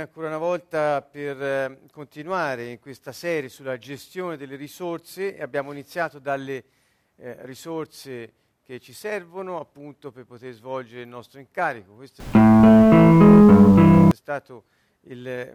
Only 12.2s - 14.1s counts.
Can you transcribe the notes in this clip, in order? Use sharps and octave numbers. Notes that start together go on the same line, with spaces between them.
A2
A3
E3
G#3
G2
E3